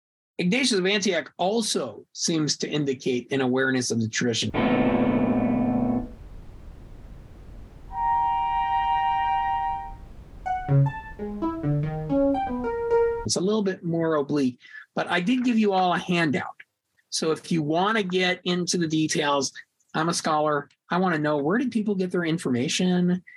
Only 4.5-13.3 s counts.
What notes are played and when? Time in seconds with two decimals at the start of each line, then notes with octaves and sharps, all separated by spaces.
4.54 A#2 A3 B3 C4 D#4 A4
7.92 G5 A#5
10.46 F#5
10.68 C#3
10.86 A5
11.19 G#3
11.42 E4
11.63 D3
11.83 D#3
12.10 C#4
12.34 G5
12.47 B3
12.64 A#4
12.91 A#4